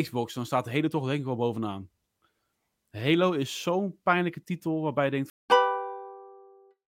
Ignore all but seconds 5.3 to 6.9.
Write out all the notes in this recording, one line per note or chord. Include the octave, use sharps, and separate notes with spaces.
G4 B4 B5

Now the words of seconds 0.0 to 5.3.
Xbox, dan staat Halo toch denk ik wel bovenaan. Halo is zo'n pijnlijke titel waarbij je denkt